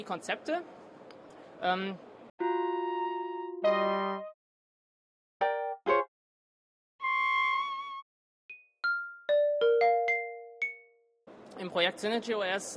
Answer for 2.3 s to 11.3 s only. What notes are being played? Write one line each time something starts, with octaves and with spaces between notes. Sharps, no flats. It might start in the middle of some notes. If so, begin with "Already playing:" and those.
F4 F#4 A#5
G3 D#5 C6
A#4 D5 G5
F4 G#4 C5 C#5
C6 C#6
D#7
F6
D5
A#4
F5
C7
C#7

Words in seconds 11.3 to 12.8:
Im Projekt SynergyOS